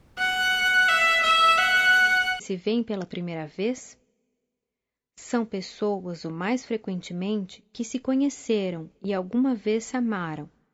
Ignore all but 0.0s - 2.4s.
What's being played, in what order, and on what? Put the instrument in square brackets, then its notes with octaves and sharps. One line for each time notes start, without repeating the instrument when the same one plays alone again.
[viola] F#5
E5
E5
F#5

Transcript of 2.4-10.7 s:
se veem pela primeira vez? São pessoas, o mais frequentemente, que se conheceram e alguma vez se amaram,